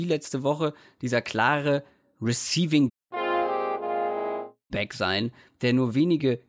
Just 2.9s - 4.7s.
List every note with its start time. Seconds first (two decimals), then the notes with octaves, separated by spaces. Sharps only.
3.13 A#2 G#3 C4 F4
3.45 G4
3.78 A#2 G#3 C4 F4
4.12 E4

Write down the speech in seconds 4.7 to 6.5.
Back sein, der nur wenige